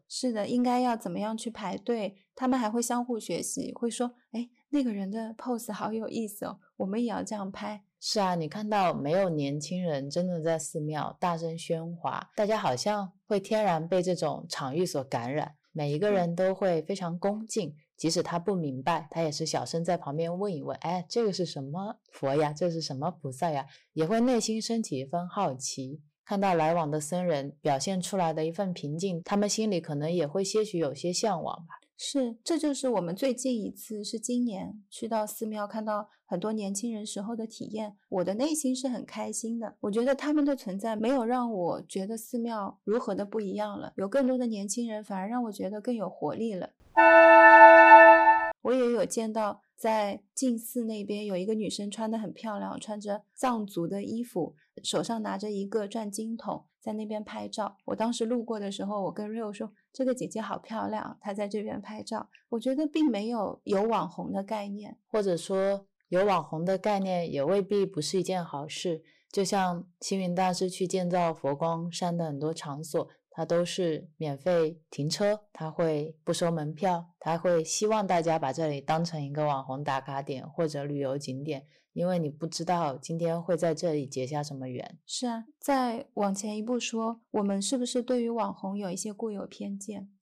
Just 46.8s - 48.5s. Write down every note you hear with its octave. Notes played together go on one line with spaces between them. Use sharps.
E4 E5 F#5 A5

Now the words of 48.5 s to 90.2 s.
我也有见到。在静寺那边有一个女生穿的很漂亮，穿着藏族的衣服，手上拿着一个转经筒，在那边拍照。我当时路过的时候，我跟 Rio 说：“这个姐姐好漂亮。”她在这边拍照，我觉得并没有有网红的概念，或者说有网红的概念也未必不是一件好事。就像星云大师去建造佛光山的很多场所。他都是免费停车，它会不收门票，它会希望大家把这里当成一个网红打卡点或者旅游景点，因为你不知道今天会在这里结下什么缘。是啊，再往前一步说，我们是不是对于网红有一些固有偏见？